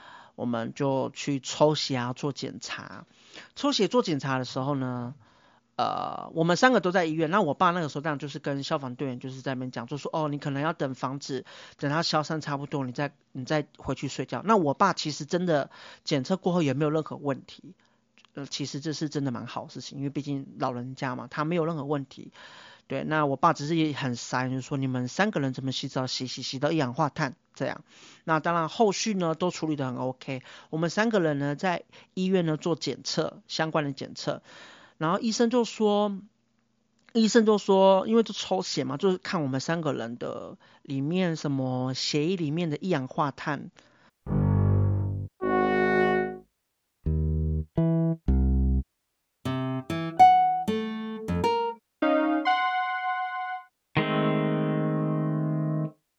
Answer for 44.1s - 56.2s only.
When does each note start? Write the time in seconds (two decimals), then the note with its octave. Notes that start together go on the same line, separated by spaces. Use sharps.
44.27 G1
45.43 G#1 F#4
47.06 D#2
47.77 E3
48.28 C2
49.45 C3
49.90 E3
50.19 F#5
50.68 A3
51.28 F2
51.44 A#4
52.02 C#4 D#4 F5
52.45 F#5 C6
53.97 D#3 G#3 A3 C4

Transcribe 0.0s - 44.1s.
我们就去抽血啊，做检查。抽血做检查的时候呢。呃，我们三个都在医院。那我爸那个时候这样，就是跟消防队员就是在那边讲，就说哦，你可能要等房子等它消散差不多，你再你再回去睡觉。那我爸其实真的检测过后也没有任何问题。呃，其实这是真的蛮好事情，因为毕竟老人家嘛，他没有任何问题。对，那我爸只是也很傻，就是说你们三个人怎么洗澡洗洗洗到一氧化碳这样。那当然后续呢都处理得很 OK。我们三个人呢在医院呢做检测，相关的检测。然后医生就说，医生就说，因为就抽血嘛，就是看我们三个人的里面什么血液里面的一氧化碳